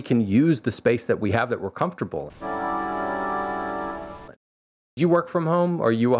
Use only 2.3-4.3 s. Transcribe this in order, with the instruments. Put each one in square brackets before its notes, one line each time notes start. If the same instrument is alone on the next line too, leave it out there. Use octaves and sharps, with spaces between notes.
[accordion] D3 F#3 G3 C#4 E4 D5